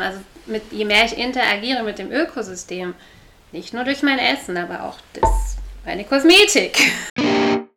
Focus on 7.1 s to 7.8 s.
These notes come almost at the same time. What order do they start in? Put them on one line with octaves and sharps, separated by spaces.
B3 D4 A#3 G4